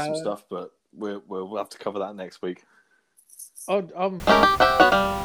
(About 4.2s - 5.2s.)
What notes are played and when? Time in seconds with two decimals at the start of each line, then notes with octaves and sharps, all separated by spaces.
4.27 G#3 A3 C#4 G4 A#4
4.43 G4
4.60 G4 C5 E5 F#5
4.80 B3 F#4 C#5 F#5
4.92 G3 F5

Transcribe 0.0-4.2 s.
some Uh, stuff, but we'll, we'll have to cover that next week. I'd, I'm